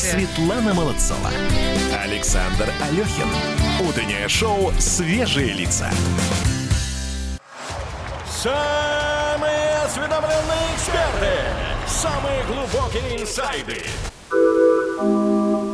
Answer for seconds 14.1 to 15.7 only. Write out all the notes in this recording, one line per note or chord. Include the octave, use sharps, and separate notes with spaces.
E4 G4 A4 B4
G#3 C4 E4 G4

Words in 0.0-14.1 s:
Светлана Молодцова. Александр Алехин. Утреннее шоу «Свежие лица». Самые осведомленные эксперты, самые глубокие инсайды,